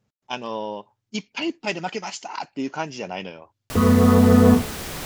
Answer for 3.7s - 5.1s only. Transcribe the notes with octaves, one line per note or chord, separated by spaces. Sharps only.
F#2 A3 B3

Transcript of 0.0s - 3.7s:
あのーいっぱいいっぱいで負けましたっていう感じじゃないのよ。